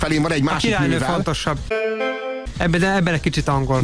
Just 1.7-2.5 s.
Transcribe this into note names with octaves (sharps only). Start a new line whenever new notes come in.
A3
C4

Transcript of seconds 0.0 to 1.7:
felén van egy másik a nővel. fontosabb.